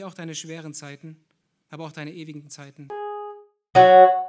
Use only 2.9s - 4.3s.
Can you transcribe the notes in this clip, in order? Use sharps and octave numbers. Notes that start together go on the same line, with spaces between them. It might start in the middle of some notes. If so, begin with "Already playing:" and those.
Already playing: G#4
F#3 F#4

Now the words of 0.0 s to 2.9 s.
auch deine schweren Zeiten, aber auch deine ewigen Zeiten